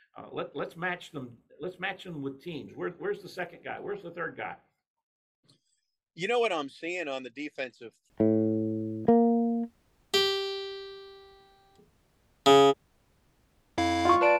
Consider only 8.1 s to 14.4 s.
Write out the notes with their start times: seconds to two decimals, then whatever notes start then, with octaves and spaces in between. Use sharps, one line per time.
8.20 A2
9.08 A#3
10.14 G4
12.46 C#3
13.78 F2 E4 F5
14.05 F4 C#6
14.21 B4 D5 A5 D7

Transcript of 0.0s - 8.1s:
Uh, let, let's match them. Let's match them with teams. Where, where's the second guy? Where's the third guy? You know what I'm seeing on the defensive